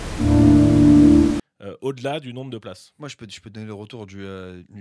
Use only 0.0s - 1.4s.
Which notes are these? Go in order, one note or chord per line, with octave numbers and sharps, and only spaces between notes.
D#2 A2 A#3 D4 E4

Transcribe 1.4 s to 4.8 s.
Euh, au-delà du nombre de places Moi, je peux, je peux donner le retour du, euh,